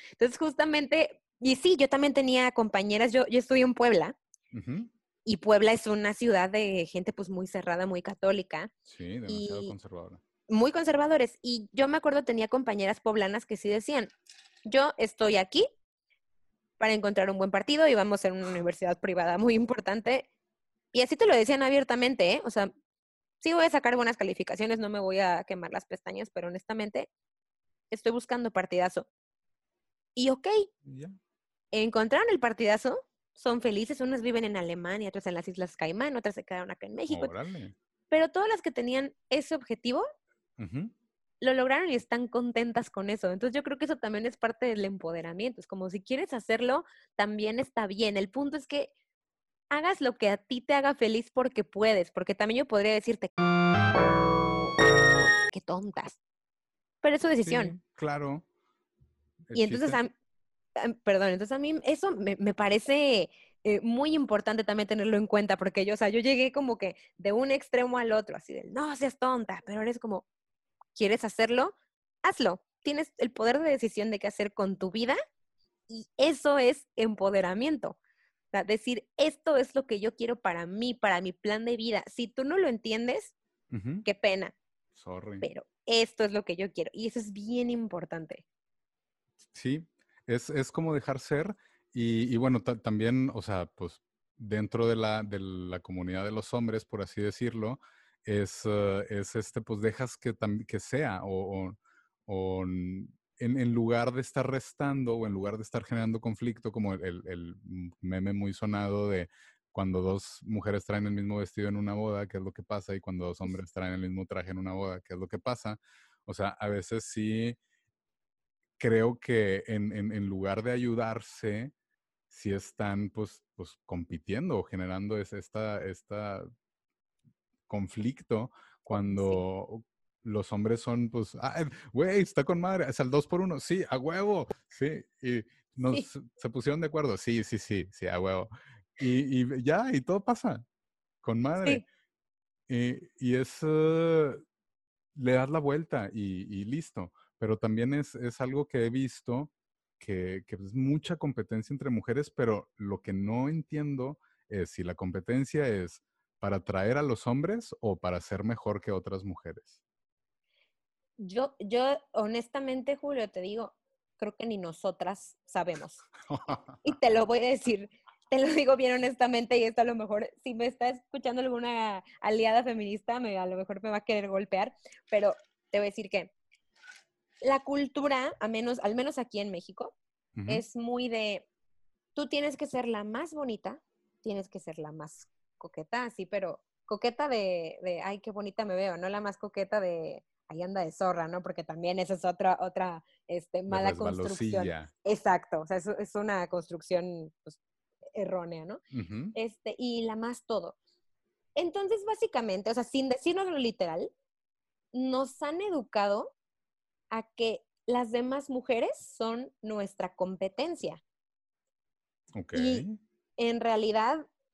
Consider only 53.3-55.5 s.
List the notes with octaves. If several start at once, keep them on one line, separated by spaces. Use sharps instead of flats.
F3 D6
G#2 E5 G5
B1 E3 C#6
A1 C#3 A#6
G#4